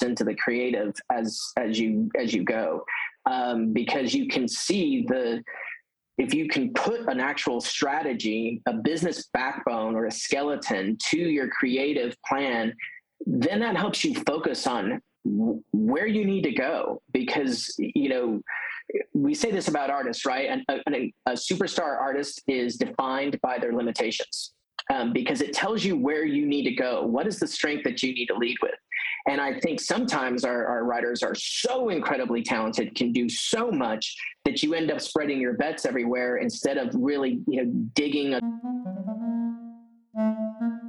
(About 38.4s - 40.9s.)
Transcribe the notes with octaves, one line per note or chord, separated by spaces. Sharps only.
A#3
B3
F#3
G3
A3
A#3
A3
A#3